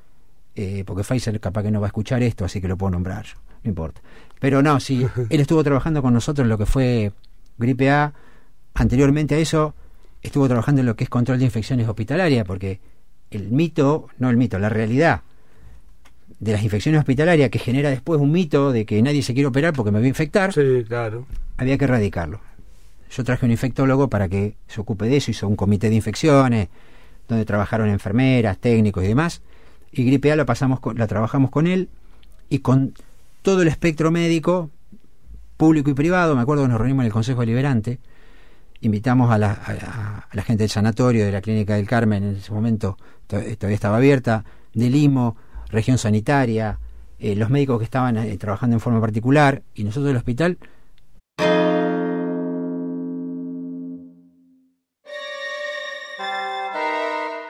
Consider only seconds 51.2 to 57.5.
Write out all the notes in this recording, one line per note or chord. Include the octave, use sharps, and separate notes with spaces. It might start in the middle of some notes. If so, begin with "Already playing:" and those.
F2 D#4 D#5 F5
C#5 D5 A#6
G3 C5 A6
D#4 A#4 B4 E5 A#5 C6